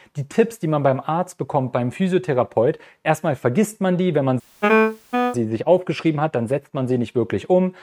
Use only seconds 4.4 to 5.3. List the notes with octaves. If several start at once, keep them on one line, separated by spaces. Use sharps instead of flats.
G#3
A3
B3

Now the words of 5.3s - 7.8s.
sie sich aufgeschrieben hat, dann setzt man sie nicht wirklich um.